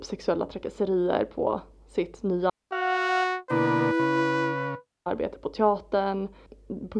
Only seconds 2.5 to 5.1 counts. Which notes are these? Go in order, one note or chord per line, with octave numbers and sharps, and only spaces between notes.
F#4 F5 F#5
B2 D3 A#3 E4 B4
C#3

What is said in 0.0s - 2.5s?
sexuella trakasserier på sitt nya